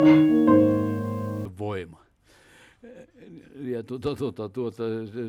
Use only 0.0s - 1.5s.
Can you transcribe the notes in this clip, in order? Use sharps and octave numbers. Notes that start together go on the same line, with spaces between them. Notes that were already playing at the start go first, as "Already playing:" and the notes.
Already playing: D#3 C#5
D#3
A#3
G#2 C5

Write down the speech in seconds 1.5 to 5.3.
on voima. Ja tuota, tuota, tuota,